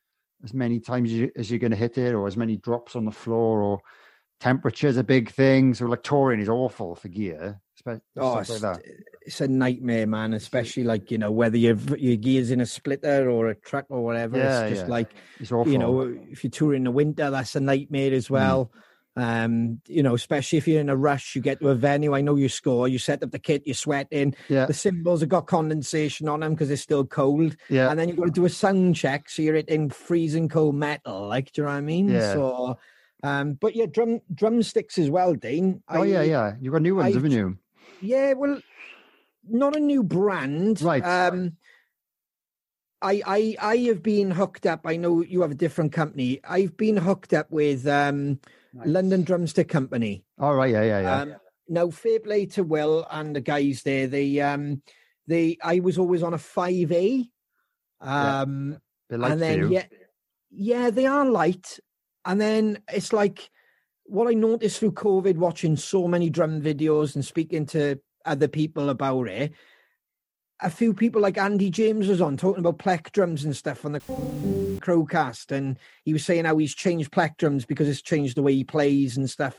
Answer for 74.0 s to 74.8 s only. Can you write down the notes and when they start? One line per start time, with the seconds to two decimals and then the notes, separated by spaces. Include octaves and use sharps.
74.09 C4
74.18 D3 B3
74.43 F#2 G3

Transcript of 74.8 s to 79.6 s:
Crowcast, and he was saying how he's changed plectrums because it's changed the way he plays and stuff.